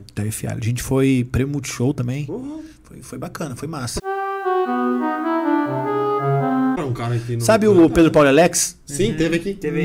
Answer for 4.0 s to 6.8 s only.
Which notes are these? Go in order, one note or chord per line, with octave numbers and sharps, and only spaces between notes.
G4
F#4
B3
D#4
E4
D4
C3
G#4
C#3
C4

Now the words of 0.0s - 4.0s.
Theo e Fialho. A gente foi prêmio Multishow também. Porra, Foi, foi bacana, foi massa.